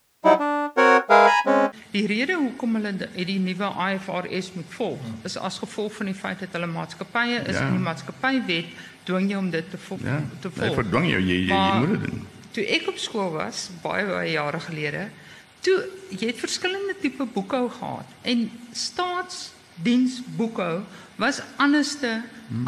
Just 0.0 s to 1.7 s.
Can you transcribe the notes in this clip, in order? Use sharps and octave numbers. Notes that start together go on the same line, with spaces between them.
F#3 G3 D#4 E4
D4
C4 F#4 A#4 C#5 F#5
G#3 G#4 A#4 B4 E5 F5
G#5 A#5 B5
G#3 C4 C#4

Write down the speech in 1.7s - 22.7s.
die rede hoekom hulle die, die nuwe IFRS moet volg is as gevolg van die feit dat hulle maatskappye is Ja. en die maatskappywet dwing jou om dit te, vo ja, te hy volg. verdwing jou jy jy, jy Maar- moet dit doen. Toe ek op skool was, baie baie jare gelede, toe jy het verskillende tipe boekhou gehad en staatsdiensboekhou was anderste hmm.